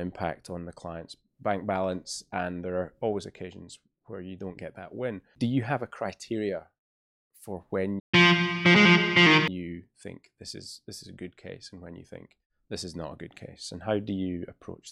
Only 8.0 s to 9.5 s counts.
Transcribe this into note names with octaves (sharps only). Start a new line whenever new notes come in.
F3
F3
G#3
F3
F3
D#3